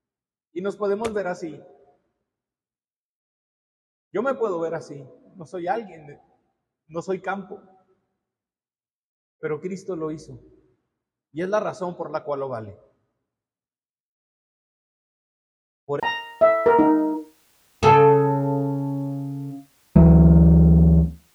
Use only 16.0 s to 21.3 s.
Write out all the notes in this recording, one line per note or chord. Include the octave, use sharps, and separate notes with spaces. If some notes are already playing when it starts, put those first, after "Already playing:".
A#5
E5
A#4
D#4
C#3 A4
D2 E3 F#3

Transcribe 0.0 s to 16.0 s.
Y nos podemos ver así. Yo me puedo ver así. No soy alguien, no soy campo. Pero Cristo lo hizo. Y es la razón por la cual lo vale. Por